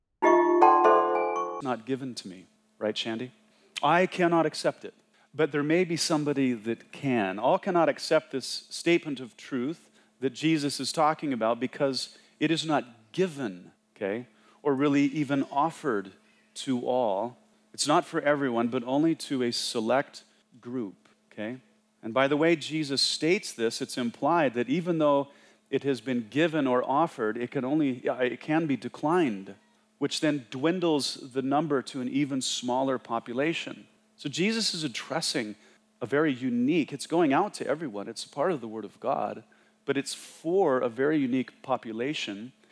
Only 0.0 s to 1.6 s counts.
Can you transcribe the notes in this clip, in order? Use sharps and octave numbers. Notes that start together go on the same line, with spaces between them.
D#4 F4 G4 D#5 E5 C#6
A4 D5 F#5 G5 A5 C6
A4 C5 D5 E5 C6 D6
G#5
C#6